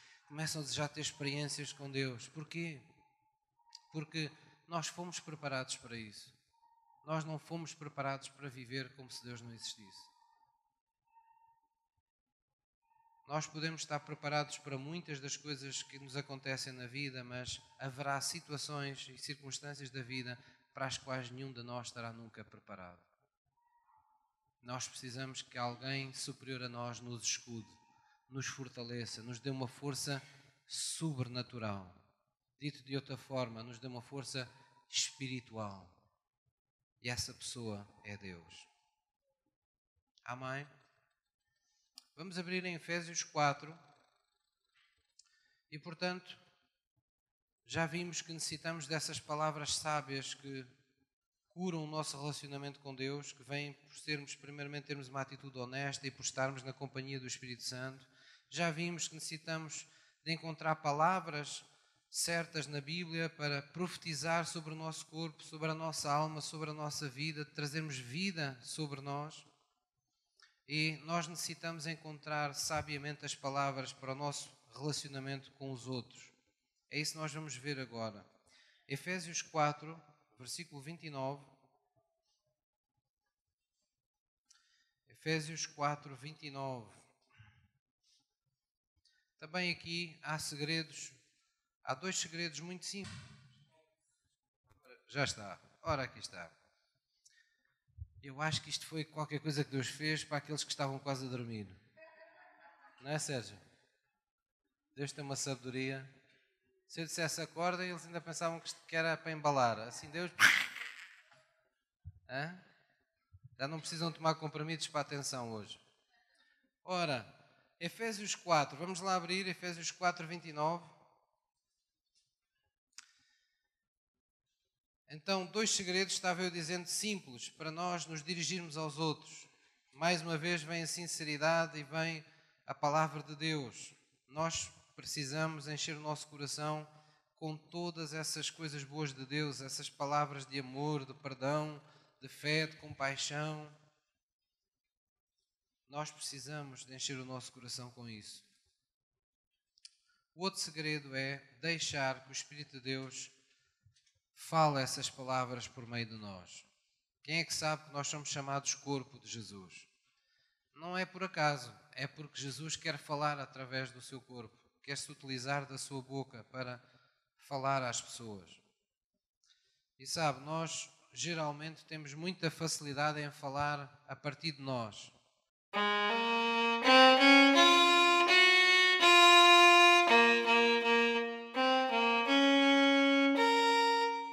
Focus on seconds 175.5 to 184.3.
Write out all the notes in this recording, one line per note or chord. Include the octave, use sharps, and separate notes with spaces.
G#3
A#3
C4
C#4
F4
F#4
F4
A#3
A#3
A#3
C4
A#3
C#4
A#4